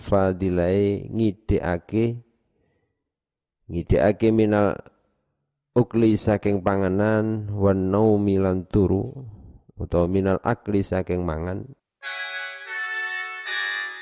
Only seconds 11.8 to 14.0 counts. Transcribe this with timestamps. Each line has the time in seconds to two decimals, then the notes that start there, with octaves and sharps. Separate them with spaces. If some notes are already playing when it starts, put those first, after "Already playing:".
12.03 G4 C#5 E5 F#5 G#5
12.66 F#4 A4
13.45 E4 F#4 G#4 D5 G#5 A#5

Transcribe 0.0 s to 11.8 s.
fadilai ngidekake ngidekake minal ukli saking panganan wan naumi lan turu utawa minal akli saking mangan